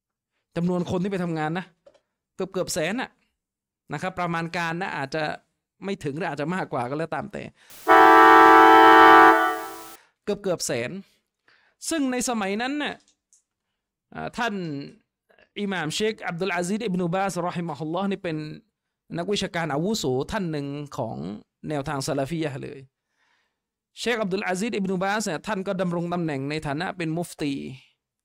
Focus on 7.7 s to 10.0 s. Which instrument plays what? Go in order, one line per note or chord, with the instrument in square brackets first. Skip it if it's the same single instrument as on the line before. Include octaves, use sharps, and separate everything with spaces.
[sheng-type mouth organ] E4 F#4 G4 A4